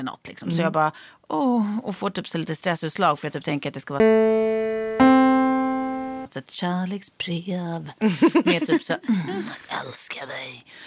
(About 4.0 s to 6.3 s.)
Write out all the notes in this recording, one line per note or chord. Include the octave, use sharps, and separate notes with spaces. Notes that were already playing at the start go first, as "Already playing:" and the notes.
Already playing: A3
C4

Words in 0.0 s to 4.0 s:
något. Liksom. Så jag bara, åh, och får typ så lite stressutslag för jag typ tänker att det ska vara